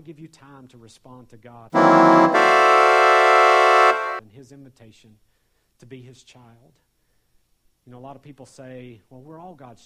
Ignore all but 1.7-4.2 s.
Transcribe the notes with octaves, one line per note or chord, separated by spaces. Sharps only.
D#3 E3 F#3 A#3 C4 E4
F#4 A4 C5 D5 E5 F5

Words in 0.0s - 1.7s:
to give you time to respond to God